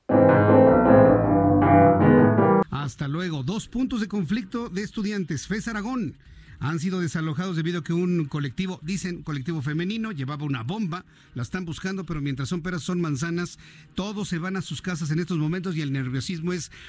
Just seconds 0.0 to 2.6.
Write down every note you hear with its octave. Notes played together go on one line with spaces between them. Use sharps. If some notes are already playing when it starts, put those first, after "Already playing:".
G#2 E3 G#3 C4
G#2
E3 A3 C4
B1
A2 E3 G#3 C4
A1
G2 E3
G1
G2 E3
F#2
D#3 G#3 B3
A2
E3 G3 A#3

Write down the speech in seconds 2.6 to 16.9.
Hasta luego. Dos puntos de conflicto de estudiantes. FES Aragón han sido desalojados debido a que un colectivo, dicen colectivo femenino, llevaba una bomba, la están buscando, pero mientras son peras son manzanas, todos se van a sus casas en estos momentos y el nerviosismo es